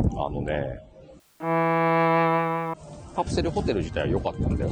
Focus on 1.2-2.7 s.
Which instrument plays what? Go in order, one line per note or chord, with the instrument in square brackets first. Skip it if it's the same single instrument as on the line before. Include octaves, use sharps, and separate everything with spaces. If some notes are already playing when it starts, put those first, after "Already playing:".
[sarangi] E3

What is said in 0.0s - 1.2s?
あのね、